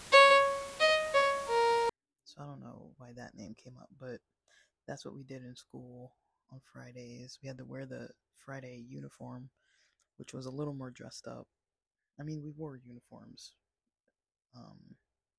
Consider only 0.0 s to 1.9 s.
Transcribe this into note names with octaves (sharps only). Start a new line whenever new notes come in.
C#5
D#5
C#5
A#4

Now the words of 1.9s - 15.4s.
so I don't know why that name came up, but that's what we did in school on Fridays. We had to wear the Friday uniform, which was a little more dressed up. I mean, we wore uniforms. Um,